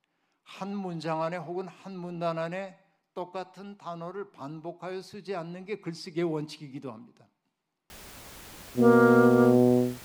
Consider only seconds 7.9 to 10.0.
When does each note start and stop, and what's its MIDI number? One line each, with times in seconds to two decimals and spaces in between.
8.77 9.92 47
8.77 9.53 58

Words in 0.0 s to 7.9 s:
한 문장 안에 혹은 한 문단 안에 똑같은 단어를 반복하여 쓰지 않는 게 글쓰기의 원칙이기도 합니다.